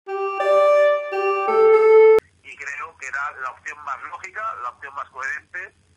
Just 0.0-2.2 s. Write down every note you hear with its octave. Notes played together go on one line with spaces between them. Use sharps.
G4
D5
G4
A4
A4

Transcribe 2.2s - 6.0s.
y creo que era la opción más lógica, la opción más coherente,